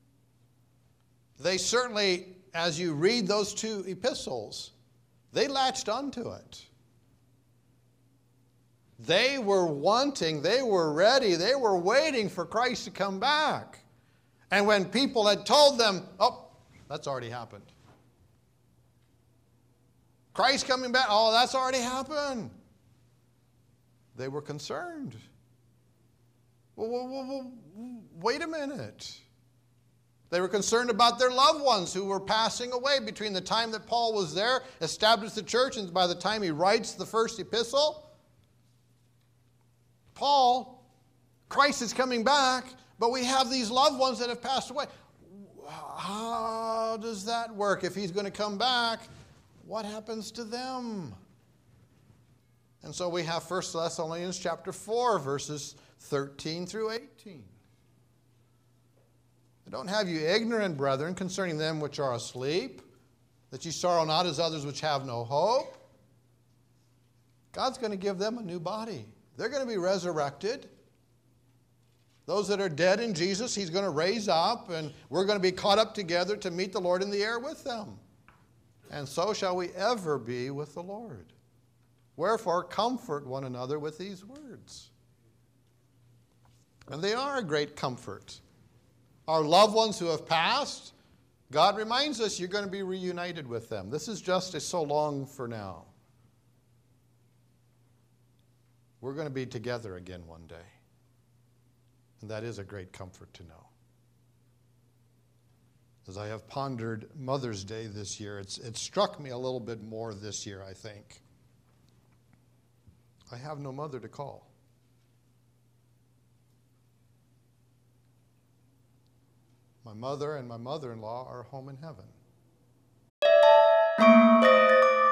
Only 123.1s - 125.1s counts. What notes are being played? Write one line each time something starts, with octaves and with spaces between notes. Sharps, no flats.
D5 E5
E5 A5
A3 A#3 E5 C#6 D7
C5 D#5 D#6 A#6 D7
A6
D6